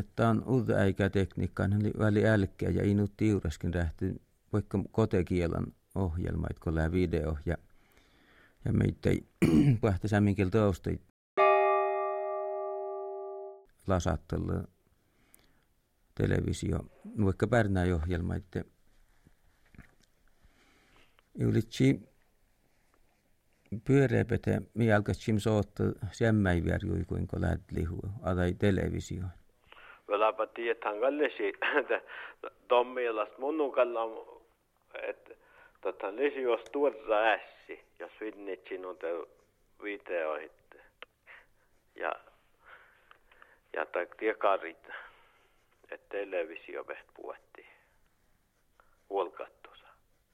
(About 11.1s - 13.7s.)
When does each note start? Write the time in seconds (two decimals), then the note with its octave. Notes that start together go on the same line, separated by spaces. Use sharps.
11.37 G4 D#5 F5 G#5 D6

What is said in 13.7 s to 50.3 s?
lasattella televisio, vaikka pärnää ohjelma, että ylitsi pyöreäpätä me alkaisimme soottaa sämmäivärjui kuinka lähtlihu adai televisioon. Vela patia tangallesi tommilas munukallam että tota lisi jos tuossa ässi jos vinnit sinun te videoitte. Ja ja tai tiekarit että televisio veht puhuttiin. Huolkattusa.